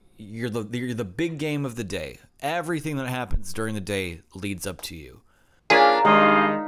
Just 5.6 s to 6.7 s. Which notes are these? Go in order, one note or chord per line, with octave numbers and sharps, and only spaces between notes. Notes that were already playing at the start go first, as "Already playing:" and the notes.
A#3 D4 F4 G#4 A#4 C#5 B6
G2 D#3 G#3 D#5 F5